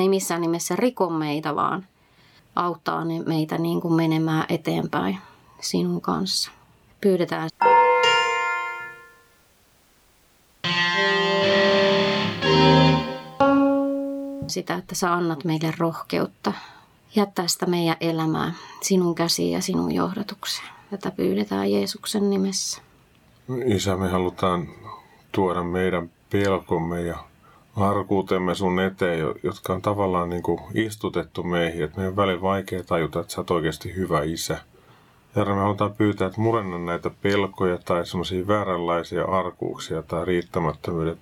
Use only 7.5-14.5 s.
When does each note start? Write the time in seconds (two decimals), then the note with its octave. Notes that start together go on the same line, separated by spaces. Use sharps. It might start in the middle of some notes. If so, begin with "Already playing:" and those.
7.62 F4 B4 A#5
8.04 A#4
10.65 F3
10.96 G3
11.43 G#2 F3
12.43 D#2 C4 C#5 A#5
13.40 C#4